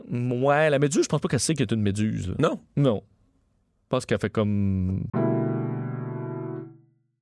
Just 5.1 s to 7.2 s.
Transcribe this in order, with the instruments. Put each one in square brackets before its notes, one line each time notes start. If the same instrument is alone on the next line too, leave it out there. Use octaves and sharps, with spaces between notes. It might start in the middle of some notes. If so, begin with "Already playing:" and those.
[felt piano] B2 D3 G3 A3 A#3 E4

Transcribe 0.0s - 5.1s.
Ouais, la méduse, je pense pas qu'elle sait qu'elle est une méduse. là. Non. Non. Je pense qu'elle fait comme.